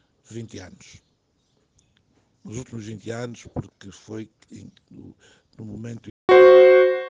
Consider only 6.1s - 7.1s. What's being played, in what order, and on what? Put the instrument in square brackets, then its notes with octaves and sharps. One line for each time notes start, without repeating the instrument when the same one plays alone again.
[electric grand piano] F#4 C5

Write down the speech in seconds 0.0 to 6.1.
20 anos. Nos últimos 20 anos, porque foi no, no, momento